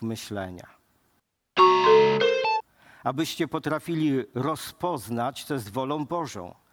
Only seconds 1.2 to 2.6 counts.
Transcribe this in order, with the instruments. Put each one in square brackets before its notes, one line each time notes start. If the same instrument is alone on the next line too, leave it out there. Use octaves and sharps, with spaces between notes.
[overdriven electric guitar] C#2 A#5 [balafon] F#4 C#6
[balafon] A4 C6
[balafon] A#4 [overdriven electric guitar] C5
[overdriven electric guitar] A5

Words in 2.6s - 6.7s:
abyście potrafili rozpoznać, co jest wolą Bożą